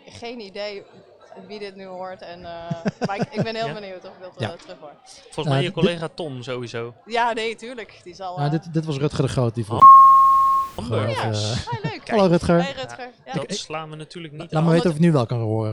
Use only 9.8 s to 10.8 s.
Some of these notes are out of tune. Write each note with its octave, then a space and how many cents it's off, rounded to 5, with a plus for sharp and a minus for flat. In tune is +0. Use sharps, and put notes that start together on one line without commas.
C#6 -45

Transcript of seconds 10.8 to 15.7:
Hamburg. ja, leuk. Hallo Rutger. Hey Rutger. Ja, dat slaan we natuurlijk niet Laat me weten of je nu wel kan horen,